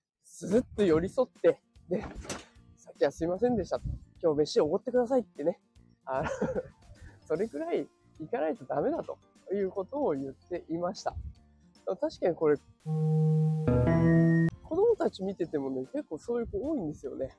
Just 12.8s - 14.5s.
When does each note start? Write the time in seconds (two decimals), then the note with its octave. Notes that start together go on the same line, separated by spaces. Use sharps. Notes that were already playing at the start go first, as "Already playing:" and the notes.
12.85 D#3
13.68 D#1 B2
13.87 E3 A#6